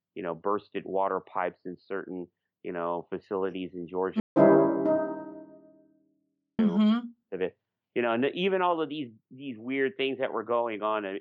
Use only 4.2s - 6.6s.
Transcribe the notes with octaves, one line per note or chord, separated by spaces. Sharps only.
D#3 G3 C#4 D#4 E4 C5
D#4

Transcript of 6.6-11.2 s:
Mm-hmm. You know, and even all of these these weird things that were going on and